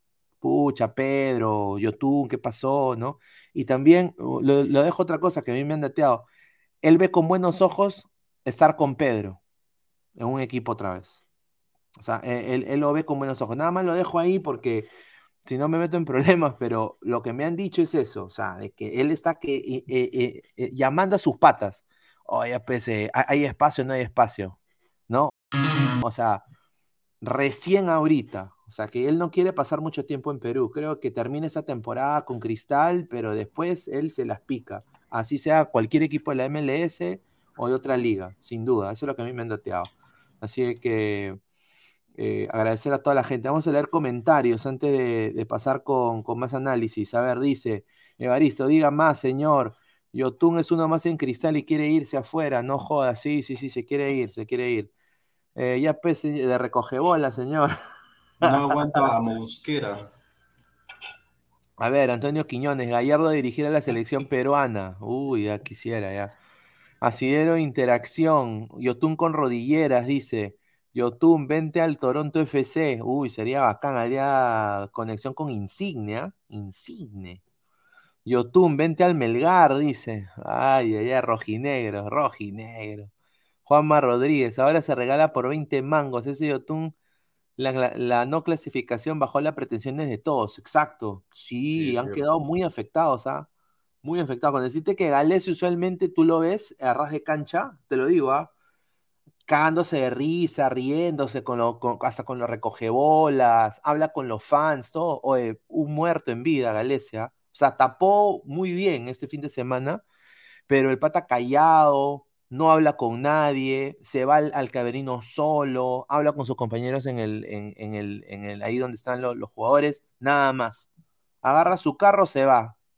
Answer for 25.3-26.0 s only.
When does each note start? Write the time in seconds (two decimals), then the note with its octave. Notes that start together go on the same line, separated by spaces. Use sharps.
25.54 C#3
25.64 D#3
25.75 C#3
25.85 B2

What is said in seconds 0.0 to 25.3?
Pucha, Pedro, Yotun, ¿qué pasó, no? Y también, uh, lo, dejo otra cosa que a mí me han dateado, él ve con buenos ojos estar con Pedro en un equipo otra vez. O sea, e, él, él lo ve con buenos ojos. Nada más lo dejo ahí porque si no me meto en problemas, pero lo que me han dicho es eso, o sea, de que él está que, eh, eh, llamando a sus patas. Oye, pues, eh, hay espacio, no hay espacio, ¿no?